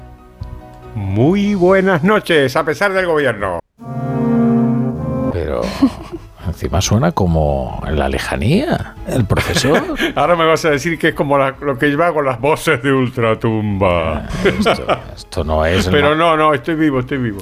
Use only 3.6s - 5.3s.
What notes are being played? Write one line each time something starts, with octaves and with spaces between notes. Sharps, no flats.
D2 C3 A#3
F1 D#2 C4